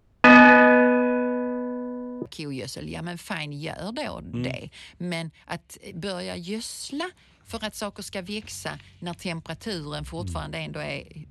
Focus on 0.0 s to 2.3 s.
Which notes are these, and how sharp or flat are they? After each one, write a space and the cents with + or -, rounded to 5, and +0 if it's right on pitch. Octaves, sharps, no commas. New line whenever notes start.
B3 +0 D#5 +0 G#5 +40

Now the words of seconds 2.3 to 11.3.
kogödsel, ja men fine, gör då det. Men att börja gödsla för att saker ska växa när temperaturen fortfarande ändå är